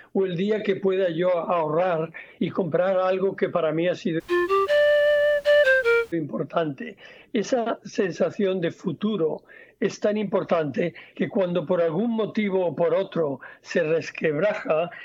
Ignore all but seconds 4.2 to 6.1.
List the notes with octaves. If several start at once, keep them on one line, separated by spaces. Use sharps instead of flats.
F4
G4
D5
D5
C5
A#4